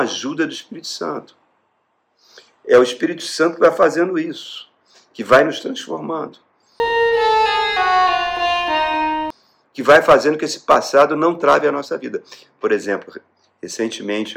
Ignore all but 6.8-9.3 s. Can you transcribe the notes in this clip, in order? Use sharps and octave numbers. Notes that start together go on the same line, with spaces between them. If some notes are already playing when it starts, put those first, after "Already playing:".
Already playing: A#4
A4
G#4
F#4
F4
F4
D#4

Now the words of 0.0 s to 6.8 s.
ajuda do Espírito Santo. É o Espírito Santo que vai fazendo isso, que vai nos transformando,